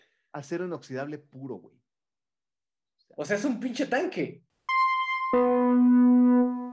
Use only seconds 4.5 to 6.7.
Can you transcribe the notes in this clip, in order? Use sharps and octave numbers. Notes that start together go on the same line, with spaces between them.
C6
B3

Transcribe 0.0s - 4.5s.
Acero inoxidable puro, güey. O sea, es un pinche tanque.